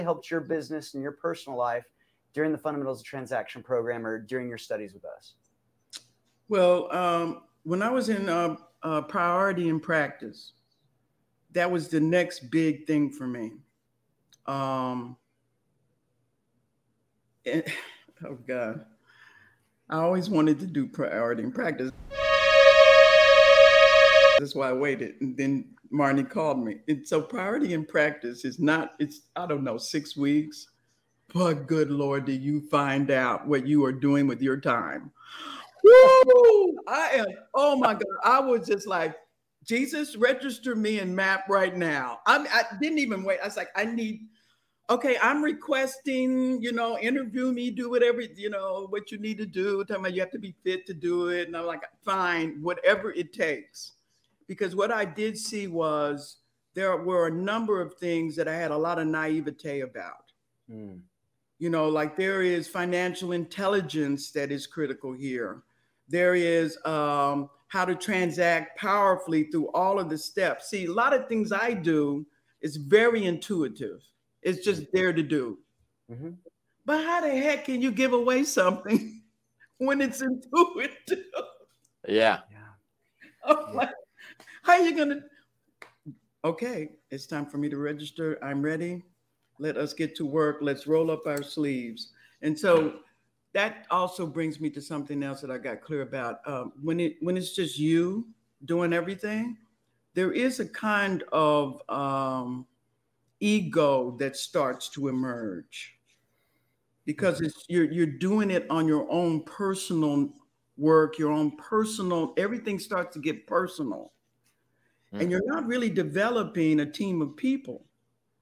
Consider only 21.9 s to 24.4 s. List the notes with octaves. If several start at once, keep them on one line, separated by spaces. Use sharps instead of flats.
C#5 D#5